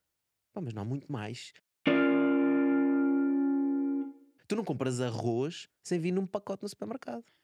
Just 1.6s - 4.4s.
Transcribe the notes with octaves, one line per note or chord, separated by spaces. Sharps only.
C#4 F4 A#4 D5